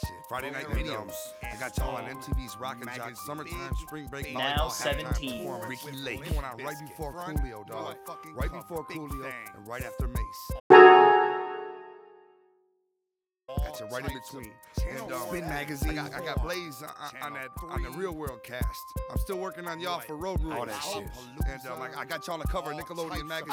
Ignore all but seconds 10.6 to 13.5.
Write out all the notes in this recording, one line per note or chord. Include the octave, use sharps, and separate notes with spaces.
F#4 G#4 A4 G#5 A#5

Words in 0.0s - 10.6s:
shit. Friday night videos. I got y'all on MTV's Rock and Jock Summertime Spring Break. Now volleyball halftime 17. performance. Ricki Lake. Going out right before Coolio, dog. Right before Coolio and right after Mase.